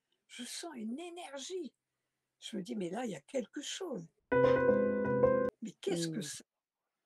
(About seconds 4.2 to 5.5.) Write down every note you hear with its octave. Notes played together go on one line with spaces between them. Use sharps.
C3 B4
C5
B4
G#3 C5
C3 B4
C5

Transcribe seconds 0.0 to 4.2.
je sens une énergie. Je me dis, mais là, il y a quelque chose.